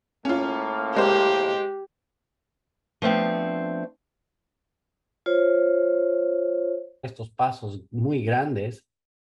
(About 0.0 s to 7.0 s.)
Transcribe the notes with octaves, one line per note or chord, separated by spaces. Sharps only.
A2 A#3 C#4 F4
G#3 G4 C5
F3 A3 B3 C4 D4
F4 C5 C#5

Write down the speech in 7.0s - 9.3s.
estos pasos muy grandes,